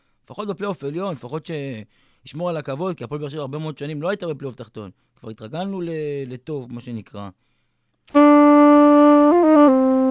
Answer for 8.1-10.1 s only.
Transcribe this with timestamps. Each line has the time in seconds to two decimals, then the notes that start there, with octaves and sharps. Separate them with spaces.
8.15 D4
9.32 F4
9.44 D#4
9.56 D4
9.68 C4